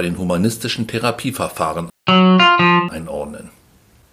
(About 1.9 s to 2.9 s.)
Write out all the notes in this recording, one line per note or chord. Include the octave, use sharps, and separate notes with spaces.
F#3
F4
F3